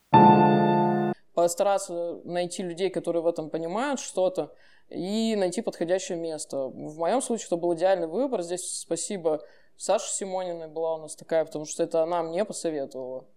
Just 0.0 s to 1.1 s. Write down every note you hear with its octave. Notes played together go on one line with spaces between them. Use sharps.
D3 F3 G#3 A5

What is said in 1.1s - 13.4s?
постараться найти людей, которые в этом понимают что-то, и найти подходящее место. В моем случае это был идеальный выбор. Здесь спасибо Саше Симониной была у нас такая, потому что это она мне посоветовала.